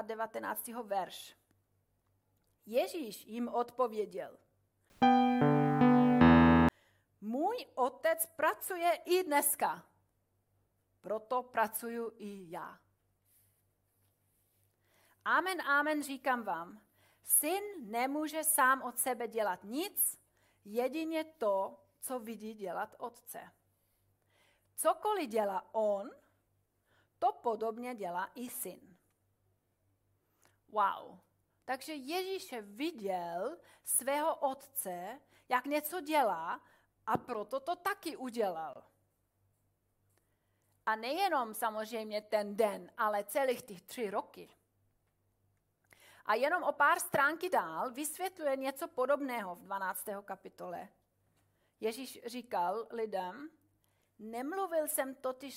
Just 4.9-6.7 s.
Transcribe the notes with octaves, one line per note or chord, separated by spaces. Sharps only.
B3 G5
D3
B3
E2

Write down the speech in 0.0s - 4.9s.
19. verš. Ježíš jim odpověděl,